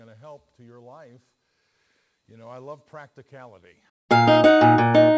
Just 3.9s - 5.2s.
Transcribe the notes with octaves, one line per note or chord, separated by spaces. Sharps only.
A#2 F5
D#4
D#4 F#5
A#2
A#2
D#4